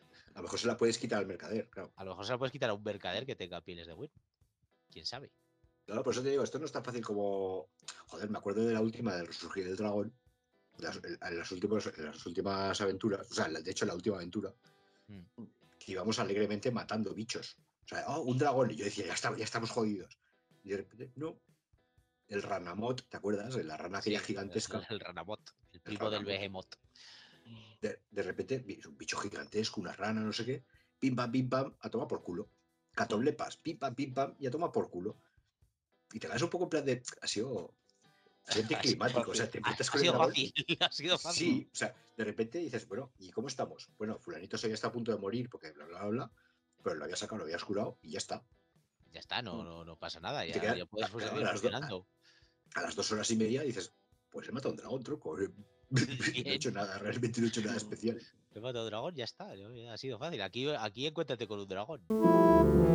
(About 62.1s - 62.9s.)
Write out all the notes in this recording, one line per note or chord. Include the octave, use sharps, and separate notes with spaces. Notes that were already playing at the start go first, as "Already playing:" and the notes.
Already playing: A3
F3 E4
G3
D2
E3 F3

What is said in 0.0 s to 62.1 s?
A lo mejor se la puedes quitar al mercader, claro. A lo mejor se la puedes quitar a un mercader que tenga pieles de Wyrm. ¿Quién sabe? Claro, por eso te digo, esto no es tan fácil como. Joder, me acuerdo de la última del resurgir del dragón. Las, en, las últimas, en las últimas aventuras, o sea, de hecho, en la última aventura, Mm. que íbamos alegremente matando bichos. O sea, oh, un dragón. Y yo decía, ya, está, ya estamos jodidos. Y de repente, no. El ranamot, ¿te acuerdas? La rana Sí, gigantesca. El, el Ranamot, el primo del Ranamot. Behemoth. De, de repente, un bicho gigantesco, una rana, no sé qué. Pim pam, pim pam, a tomar por culo. Catoblepas, pim pam, pim pam, y a tomar por culo. Y te das un poco en plan de. Ha sido. climático, o sea, te Ha, ha con el sido dragón fácil, ha sido fácil. Sí, o sea, de repente dices, bueno, ¿y cómo estamos? Bueno, fulanito se ya está a punto de morir porque bla, bla, bla, bla, pero lo había sacado, lo habías curado y ya está. Ya está, no, Mm. no, no pasa nada. Ya, ya puedes quedan seguir las. A las dos horas y media dices, pues he matado a un dragón, tronco. No he hecho nada, realmente no he hecho nada especial. Te a un dragón, ya está. Ha sido fácil. Aquí, aquí encuéntrate con un dragón.